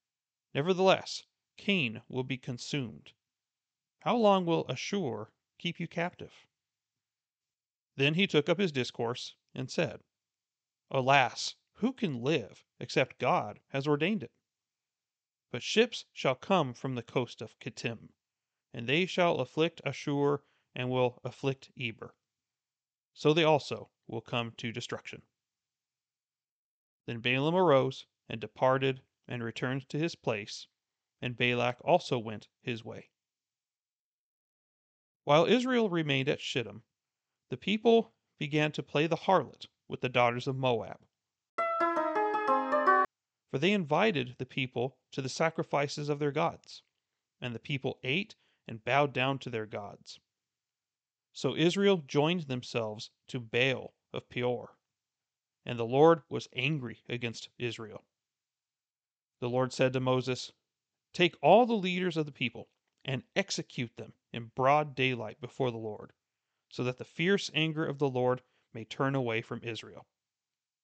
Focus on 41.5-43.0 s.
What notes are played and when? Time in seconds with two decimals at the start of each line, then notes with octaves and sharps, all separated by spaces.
41.58 E5
41.80 E4
41.96 D#4
42.15 G#4
42.34 G#4
42.47 C4
42.72 D5
42.86 F#4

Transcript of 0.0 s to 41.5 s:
Nevertheless, Cain will be consumed. How long will Ashur keep you captive? Then he took up his discourse, and said, Alas, who can live except God has ordained it? But ships shall come from the coast of Kittim, and they shall afflict Ashur and will afflict Eber. So they also will come to destruction. Then Balaam arose and departed and returned to his place, and Balak also went his way. While Israel remained at Shittim, the people began to play the harlot with the daughters of Moab.